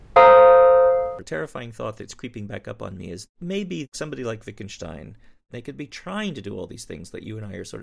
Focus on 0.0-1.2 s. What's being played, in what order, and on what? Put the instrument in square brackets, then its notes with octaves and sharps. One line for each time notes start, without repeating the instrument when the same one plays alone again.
[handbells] A4 C5 F5 A#5 D#6